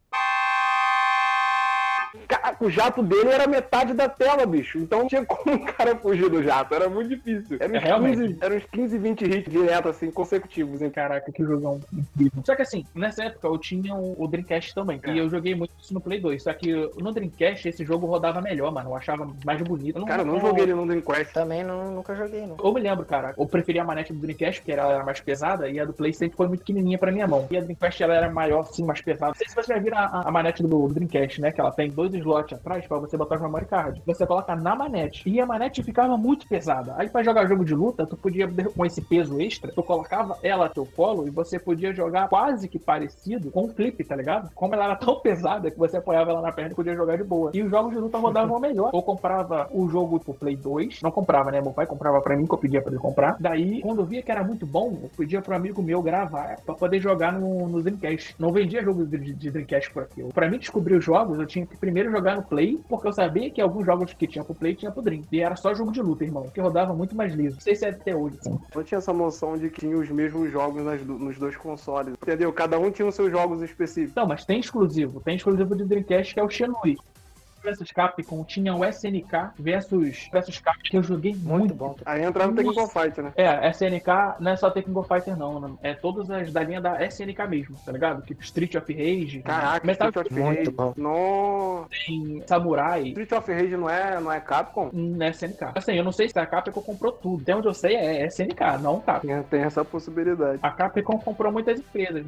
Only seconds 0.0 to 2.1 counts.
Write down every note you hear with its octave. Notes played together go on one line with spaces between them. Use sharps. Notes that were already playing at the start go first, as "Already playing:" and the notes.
G5 A5 C6 C#6 D#6